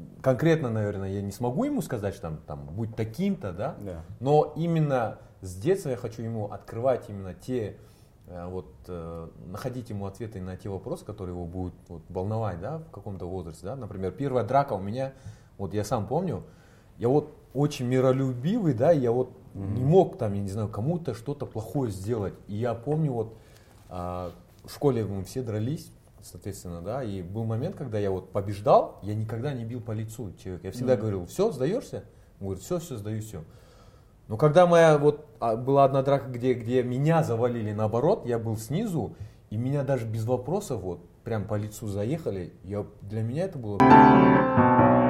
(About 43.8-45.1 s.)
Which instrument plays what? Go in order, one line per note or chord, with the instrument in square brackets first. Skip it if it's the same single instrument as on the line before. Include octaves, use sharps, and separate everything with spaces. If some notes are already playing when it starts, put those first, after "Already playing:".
Already playing: [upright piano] D2 C3 G5 B5
D2 A5
F#3
C4
B2
B1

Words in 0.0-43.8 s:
конкретно, наверное, я не смогу ему сказать, что там, там будь таким-то, да, Да. но именно с детства я хочу ему открывать именно те, э, вот, э, находить ему ответы на те вопросы, которые его будут вот, волновать, да, в каком-то возрасте, да. Например, первая драка у меня, вот я сам помню, я вот очень миролюбивый, да, я вот не мог там, я не знаю, кому-то что-то плохое сделать. И я помню вот а, в школе мы все дрались, соответственно, да, и был момент, когда я вот побеждал, я никогда не бил по лицу человека. Я всегда говорил, все, сдаешься? Он говорит, все, все, сдаю, все. Но когда моя вот а, была одна драка, где, где меня завалили наоборот, я был снизу, и меня даже без вопросов вот прям по лицу заехали, я, для меня это было